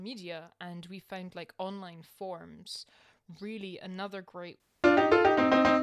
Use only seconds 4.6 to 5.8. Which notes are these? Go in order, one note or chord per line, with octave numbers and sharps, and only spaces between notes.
D4 F4
D#4 G4
F4 A4
D#4 G4
C4 D#4
C4 D#4
C4 D#4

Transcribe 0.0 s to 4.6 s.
media, and we found like online forums really another great